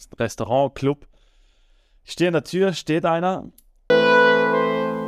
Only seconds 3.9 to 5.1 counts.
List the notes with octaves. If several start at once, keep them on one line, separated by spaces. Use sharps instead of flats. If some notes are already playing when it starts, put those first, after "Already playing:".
Already playing: E3 A3 C4 B4
C5